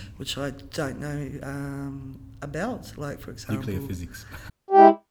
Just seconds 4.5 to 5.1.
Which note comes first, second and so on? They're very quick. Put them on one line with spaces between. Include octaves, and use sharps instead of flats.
G4 G#3 E4